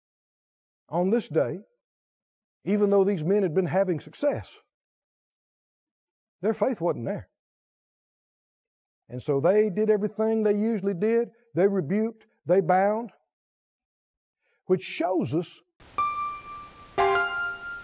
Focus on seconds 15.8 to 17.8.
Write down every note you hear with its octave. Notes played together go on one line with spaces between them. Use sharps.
D6
G4 F5 G#5 C6
F6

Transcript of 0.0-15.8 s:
On this day, even though these men had been having success, their faith wasn't there. And so they did everything they usually did. They rebuked, they bound, which shows us